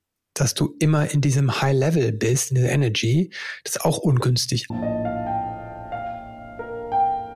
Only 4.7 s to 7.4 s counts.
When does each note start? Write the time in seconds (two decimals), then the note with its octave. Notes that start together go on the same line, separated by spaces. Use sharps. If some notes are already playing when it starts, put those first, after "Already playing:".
Already playing: A#1 A2 F3 A#3 A5
4.82 D#5
5.05 F5
5.26 G5
5.92 F5
6.59 A#4
6.92 G5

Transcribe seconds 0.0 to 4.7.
dass du immer in diesem High Level bist, in dieser Energy, das ist auch ungünstig.